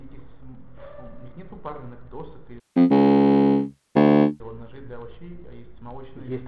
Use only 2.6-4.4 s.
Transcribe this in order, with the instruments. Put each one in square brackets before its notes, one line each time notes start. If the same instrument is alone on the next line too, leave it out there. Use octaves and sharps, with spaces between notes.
[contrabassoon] F2
C#2
D2